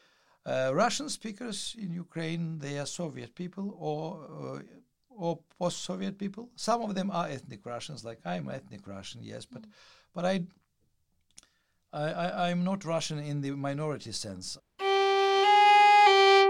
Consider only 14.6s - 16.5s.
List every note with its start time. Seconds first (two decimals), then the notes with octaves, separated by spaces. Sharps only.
14.82 G4
15.44 G#4
16.06 G4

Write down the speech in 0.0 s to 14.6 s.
Uh, Russian speakers in Ukraine, they are Soviet people or uh, or post-Soviet people. Some of them are ethnic Russians, like I'm ethnic Russian, yes, but but I I, am not Russian in the minority sense.